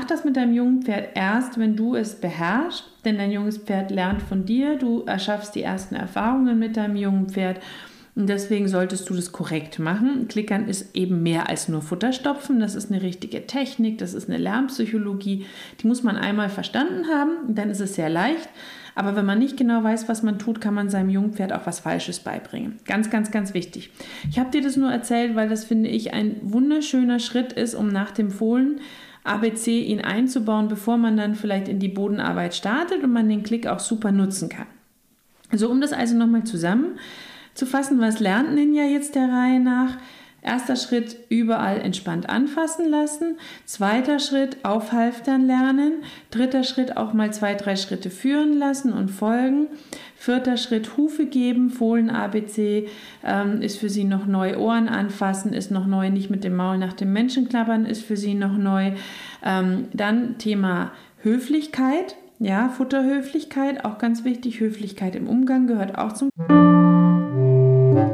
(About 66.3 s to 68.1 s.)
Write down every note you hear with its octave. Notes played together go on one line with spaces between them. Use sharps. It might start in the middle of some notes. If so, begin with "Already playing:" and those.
E3
F3 D4
C3
A2 D4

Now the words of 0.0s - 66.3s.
das mit deinem jungen Pferd erst, wenn du es beherrschst, denn dein junges Pferd lernt von dir, du erschaffst die ersten Erfahrungen mit deinem jungen Pferd und deswegen solltest du das korrekt machen. Klickern ist eben mehr als nur Futterstopfen, das ist eine richtige Technik, das ist eine Lernpsychologie, die muss man einmal verstanden haben, dann ist es sehr leicht. Aber wenn man nicht genau weiß, was man tut, kann man seinem jungen Pferd auch was Falsches beibringen. Ganz, ganz, ganz wichtig. Ich habe dir das nur erzählt, weil das finde ich ein wunderschöner Schritt ist, um nach dem Fohlen ABC ihn einzubauen, bevor man dann vielleicht in die Bodenarbeit startet und man den Klick auch super nutzen kann. So, um das also nochmal zusammenzufassen, was lernt Ninja jetzt der Reihe nach? Erster Schritt, überall entspannt anfassen lassen. Zweiter Schritt, aufhalftern lernen. Dritter Schritt, auch mal zwei, drei Schritte führen lassen und folgen. Vierter Schritt, Hufe geben. Fohlen ABC ähm, ist für sie noch neu. Ohren anfassen ist noch neu. Nicht mit dem Maul nach dem Menschen klappern ist für sie noch neu. Ähm, dann Thema Höflichkeit. Ja, Futterhöflichkeit, auch ganz wichtig. Höflichkeit im Umgang gehört auch zum